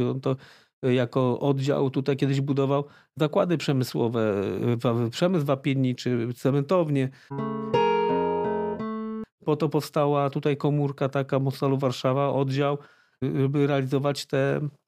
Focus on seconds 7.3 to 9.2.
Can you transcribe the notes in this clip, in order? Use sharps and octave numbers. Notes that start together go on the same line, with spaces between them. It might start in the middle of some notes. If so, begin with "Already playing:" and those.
Already playing: C#3
A3
F3 G#4 A#4
F2
A3
A3